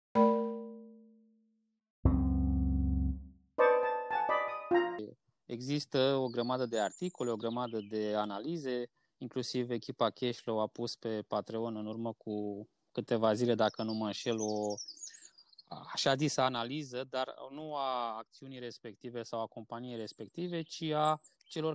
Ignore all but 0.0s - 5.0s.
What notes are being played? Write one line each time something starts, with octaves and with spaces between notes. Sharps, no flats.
A3 A#4 D5 B5
C#2 F#2 C4
B4 C5 D5 D#5 A5 C#6
A5
F#5 G#5 A5
D5 D#5 B5
D#6
F4 A#5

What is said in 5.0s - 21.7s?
există o grămadă de articole, o grămadă de analize, Inclusiv echipa Cashflow a pus pe Patreon în urmă cu câteva zile, dacă nu mă înșel, o așa zisă analiză, dar nu a acțiunii respective sau a companiei respective, ci a celor